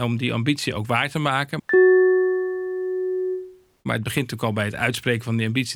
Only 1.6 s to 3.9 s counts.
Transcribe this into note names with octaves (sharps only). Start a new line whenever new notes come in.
F#4 A6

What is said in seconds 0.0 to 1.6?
om die ambitie ook waar te maken.